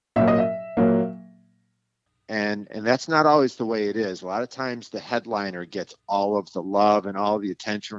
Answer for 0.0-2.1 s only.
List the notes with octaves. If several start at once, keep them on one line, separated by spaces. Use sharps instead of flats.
A#2 F#3 A#3 E5
D#5
E5
A#2 F#3 A#3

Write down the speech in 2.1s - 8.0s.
and and that's not always the way it is. A lot of times the headliner gets all of the love and all the attention